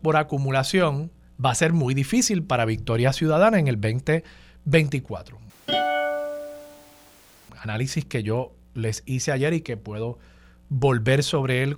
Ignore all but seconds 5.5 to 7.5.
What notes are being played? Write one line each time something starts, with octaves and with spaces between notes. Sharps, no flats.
D4 F#5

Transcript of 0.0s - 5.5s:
por acumulación va a ser muy difícil para Victoria Ciudadana en el 2024.